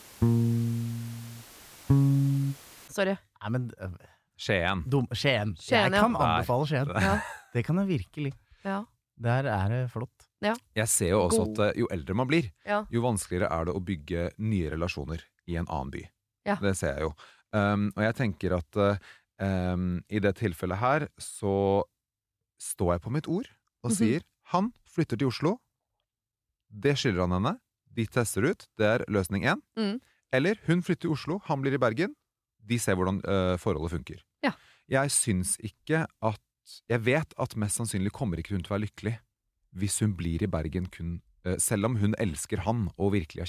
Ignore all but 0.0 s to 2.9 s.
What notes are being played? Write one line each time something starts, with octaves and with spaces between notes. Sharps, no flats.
A#2
C#3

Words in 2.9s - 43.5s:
Sorry. Nei, men øh, Skien. dum, Skien. Skien, Jeg ja. kan anbefale Skien. Ja. Det kan jeg virkelig. Ja. Der er det flott. Jeg ser jo også God. at eh, jo eldre man blir, Ja. jo vanskeligere er det å bygge nye relasjoner i en annen by. Ja. Det ser jeg jo. Um, og jeg tenker at eh, um, i det tilfellet her så står jeg på mitt ord og Mhm. sier han flytter til Oslo. Det skylder han henne. De tester ut. Det er løsning én. Mm. Eller hun flytter til Oslo, han blir i Bergen. De ser hvordan eh, forholdet funker. Ja. Jeg syns ikke at Jeg vet at mest sannsynlig kommer ikke hun til å være lykkelig hvis hun blir i Bergen kun eh, selv om hun elsker han og virkelig har